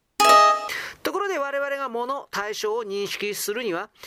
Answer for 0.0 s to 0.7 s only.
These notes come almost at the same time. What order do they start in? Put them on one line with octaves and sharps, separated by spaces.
G#4 E5 D#5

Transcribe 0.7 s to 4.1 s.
ところで我々が物、対象を認識するには、